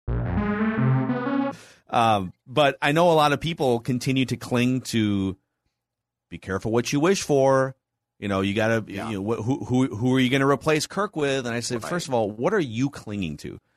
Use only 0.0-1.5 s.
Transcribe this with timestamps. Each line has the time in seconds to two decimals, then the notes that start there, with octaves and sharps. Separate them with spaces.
0.08 A#1
0.25 F2
0.37 G#3
0.59 A3
0.78 C3
1.09 B3
1.26 C#4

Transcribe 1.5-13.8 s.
Um, but I know a lot of people continue to cling to be careful what you wish for. You know, you got to. Yeah. You know, wh- who who who are you going to replace Kirk with? And I said, first of all, what are you clinging to?